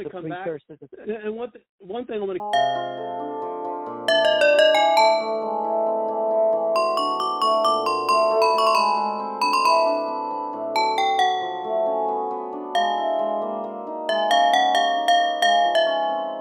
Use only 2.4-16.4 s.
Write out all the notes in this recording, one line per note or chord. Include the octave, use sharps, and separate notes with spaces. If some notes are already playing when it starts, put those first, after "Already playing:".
Already playing: G#3 G#4
C3 F5
F4
A4
D4
F3
F3
A#2
D4 E5
D#5
B4
D5
G4
D#5
E3 G#5
A3 A5
A3
G#3
E4
C4
E3
E4
E3
F#4 C6
D4 C#6
F#4 D6
A3 C#6
A#2 D6
A#2 C6
A3 C6
A3
B5
A3
C#6
C6
G#3 B5
G#3
C4
D4 B5
C6
E3 B5
D4
C4
C4
A2
F#3 A5
F#3 G5
F#3 F#5
F3
A3
C#4
B3
B3
D4
G#3 F5
E4
G#3
A#3
A#3
D#4
G#3 E5
C#4 F5
C#4 F#5
G4 F5
D#4
F5
B4
G#3 F5
F3
E5
C#4
C4